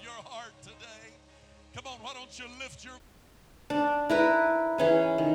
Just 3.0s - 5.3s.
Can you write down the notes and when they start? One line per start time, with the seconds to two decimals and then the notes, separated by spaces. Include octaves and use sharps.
3.70 D4
4.09 E4 A#4 B4
4.78 E3 C#4 G#4
5.18 D#3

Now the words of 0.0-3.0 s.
your heart today? Come on, why don't you lift your